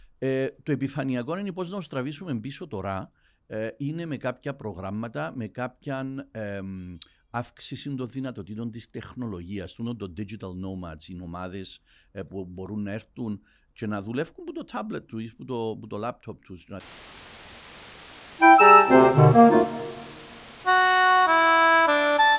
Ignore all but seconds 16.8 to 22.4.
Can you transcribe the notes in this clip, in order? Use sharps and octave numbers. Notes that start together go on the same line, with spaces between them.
E4 G5
G3 G#4 A5 A#5 E6
D2 C3 C4 C5
D#2 B2 D3
A#3
F#2 A3 D#4 F4
F#4
E4
D4
A5